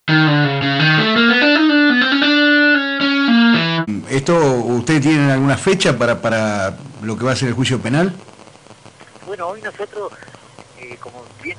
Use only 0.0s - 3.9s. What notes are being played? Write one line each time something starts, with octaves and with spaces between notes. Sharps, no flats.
D#3
D3
C#3
C#3
D#3
A3
A#3
B3
D4
D#4
D4
B3
C4
C#4
D4
C#4
C#4
A#3
E3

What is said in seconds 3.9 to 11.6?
¿Esto ustedes tienen alguna fecha para, para lo que va a ser el juicio penal? Bueno, hoy nosotros, eh, como bien